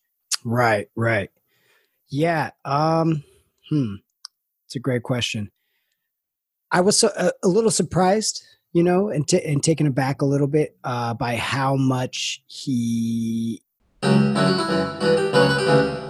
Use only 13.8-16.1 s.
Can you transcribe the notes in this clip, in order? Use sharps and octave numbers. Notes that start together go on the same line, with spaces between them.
C#2 C#3 F#3 G4
F#2 D3 F#3 E4
F#4
E4
F#2 E3
G2 E3 F#4
G4
D2 C#3 F#3 B4
C#5
B4
G4
D2 C#3 E3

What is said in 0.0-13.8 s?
Right, right. Yeah. Um. Hmm. It's a great question. I was a, a little surprised, you know, and t- and taken aback a little bit uh, by how much he